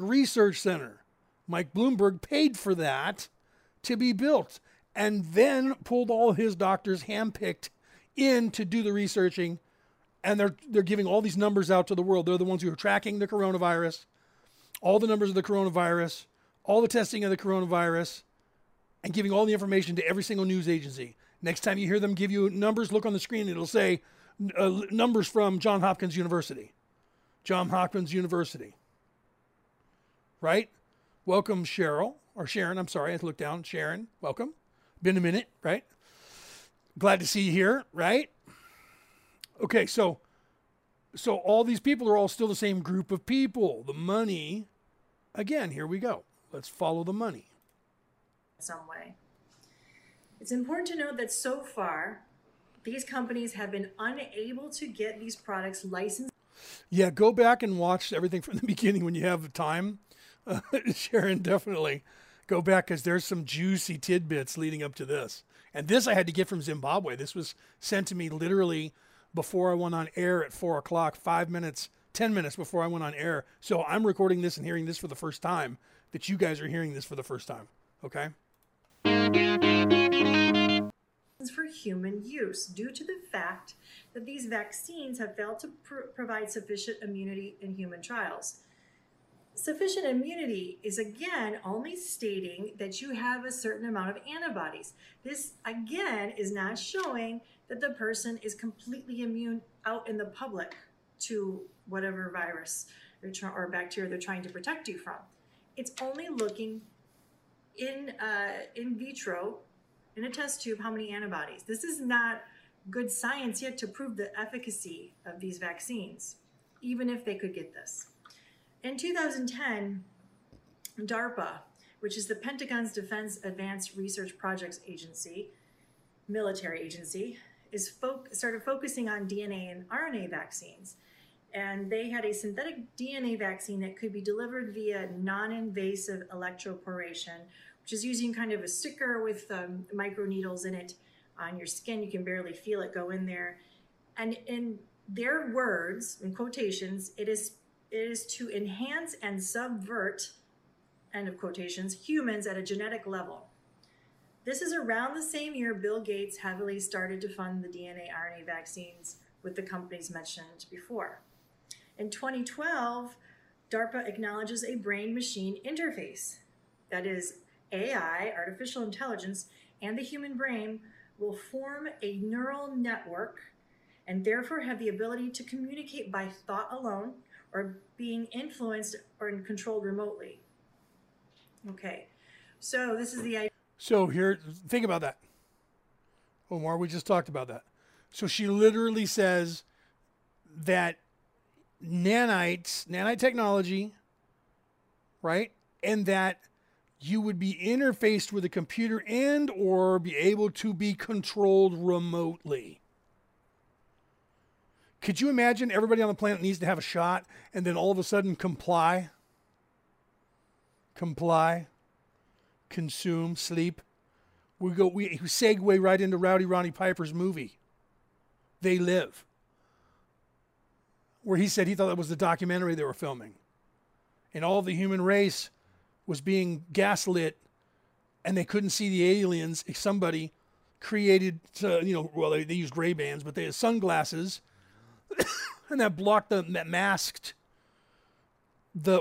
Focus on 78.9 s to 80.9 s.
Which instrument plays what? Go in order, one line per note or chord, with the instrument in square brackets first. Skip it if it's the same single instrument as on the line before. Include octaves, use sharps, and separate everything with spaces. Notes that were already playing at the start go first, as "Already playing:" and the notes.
[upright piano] G#2 [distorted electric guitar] A#3
[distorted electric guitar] G#3 [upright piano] F4
[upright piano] G#2 [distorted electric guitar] F3
[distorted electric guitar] C#4 [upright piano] F4
[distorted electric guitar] C#4
[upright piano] G#2
[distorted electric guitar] C#4
D#4
[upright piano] G#2
[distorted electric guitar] F4
F4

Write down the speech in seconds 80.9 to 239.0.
for human use due to the fact that these vaccines have failed to pr- provide sufficient immunity in human trials. Sufficient immunity is again only stating that you have a certain amount of antibodies. This again is not showing that the person is completely immune out in the public to whatever virus or bacteria they're trying to protect you from. It's only looking in uh, in vitro in a test tube how many antibodies. This is not good science yet to prove the efficacy of these vaccines, even if they could get this. In 2010, DARPA, which is the Pentagon's Defense Advanced Research Projects Agency, military agency, is fo- started focusing on DNA and RNA vaccines. And they had a synthetic DNA vaccine that could be delivered via non invasive electroporation, which is using kind of a sticker with um, micro needles in it on your skin. You can barely feel it go in there. And in their words, in quotations, it is is to enhance and subvert, end of quotations, humans at a genetic level. This is around the same year Bill Gates heavily started to fund the DNA RNA vaccines with the companies mentioned before. In 2012, DARPA acknowledges a brain machine interface. That is, AI, artificial intelligence, and the human brain will form a neural network and therefore have the ability to communicate by thought alone or being influenced or controlled remotely. Okay, so this is the idea. So here, think about that. Omar, we just talked about that. So she literally says that nanites, nanite technology, right? And that you would be interfaced with a computer and or be able to be controlled remotely. Could you imagine everybody on the planet needs to have a shot and then all of a sudden comply? Comply, consume, sleep. We go we segue right into Rowdy Roddy Piper's movie. They live. Where he said he thought that was the documentary they were filming. And all the human race was being gaslit and they couldn't see the aliens. Somebody created, uh, you know, well, they, they used Ray Bans, but they had sunglasses and that blocked them, that masked the